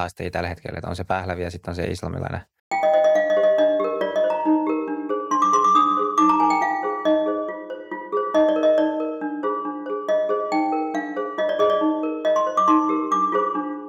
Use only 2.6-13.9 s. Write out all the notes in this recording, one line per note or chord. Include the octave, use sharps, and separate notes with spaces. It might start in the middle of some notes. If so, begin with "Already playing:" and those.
F4 G5
D#5
C5 D#5
D#5
D4 F5
D#5
G4 C5
D#5
D4 D#5
G4 A#4
F4 D5
D#5
C5
A#5
D#4
G4 A#4
D4
G#4 C5
D4 C6
D6
G#4 C5 C6
D6
D4 D#6
G#4 C5
D#4 D6
A#5
A#4 G#5
G5
F4 F5
G#4 C5
D#4 D#5
G#4 C5
F4
C5
F4
G#4 C5
D#4 D#5
D5
A#4
D#5
D#4 D5
A#4
D4
F4 G#4 C5
D4
G#4 C5
F4 D#5
G#4 C5
D#4 G5
A#4
D4 F5
G#4 C5
F4 D#5
D5
G#4 C5 D#5
D5
D#4
A#4
F4 D#5
C6
C5
D6
D#4 C6
G4 A#4
D4 D6
F4 G#4 C5
D4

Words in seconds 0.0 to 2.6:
haastajia tällä hetkellä, että on se Pählävi ja sitten on se islamilainen